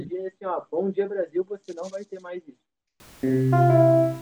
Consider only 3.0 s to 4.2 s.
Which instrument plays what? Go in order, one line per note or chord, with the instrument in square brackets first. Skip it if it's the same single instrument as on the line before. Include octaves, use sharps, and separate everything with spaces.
[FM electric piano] C3
[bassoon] F4
E4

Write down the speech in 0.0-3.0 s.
um dia assim, ó, bom dia Brasil, você não vai ter mais isso.